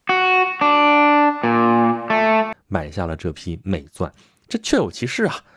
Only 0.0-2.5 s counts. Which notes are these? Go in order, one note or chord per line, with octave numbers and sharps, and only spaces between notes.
F#4
D4
A#2
A3